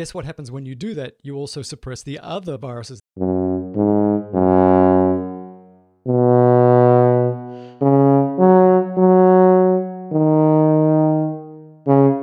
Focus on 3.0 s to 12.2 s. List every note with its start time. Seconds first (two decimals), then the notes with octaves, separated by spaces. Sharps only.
3.18 F#2
3.75 G#2
4.34 F#2
6.07 B2
7.82 C#3
8.38 F#3
8.97 F#3
10.12 D#3
11.87 C#3